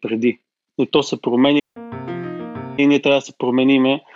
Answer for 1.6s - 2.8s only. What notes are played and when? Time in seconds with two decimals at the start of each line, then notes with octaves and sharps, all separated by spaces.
1.76 A#3
1.92 C3
2.08 F3
2.23 D#4
2.39 A#3
2.55 C3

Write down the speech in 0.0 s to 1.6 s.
преди. Но то се променя